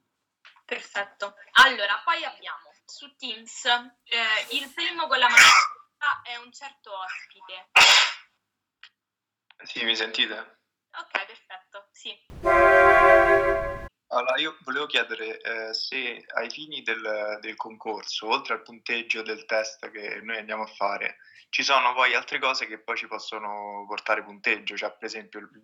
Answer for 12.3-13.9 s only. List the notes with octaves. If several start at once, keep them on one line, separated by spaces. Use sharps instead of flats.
F4 G4 C#5 E5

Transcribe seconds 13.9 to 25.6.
Allora, io volevo chiedere eh, se ai fini del, del, concorso, oltre al punteggio del test che noi andiamo a fare, ci sono poi altre cose che poi ci possono portare punteggio, cioè per esempio il